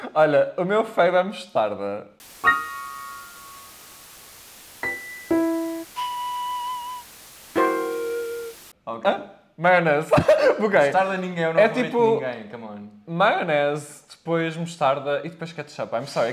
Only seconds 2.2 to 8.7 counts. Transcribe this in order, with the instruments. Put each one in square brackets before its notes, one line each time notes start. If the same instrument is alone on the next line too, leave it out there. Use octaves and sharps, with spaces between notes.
[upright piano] C#6 D#6 F6 A#6
[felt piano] B6
E4
[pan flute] B5
[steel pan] E4 F#4 C5 [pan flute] A#4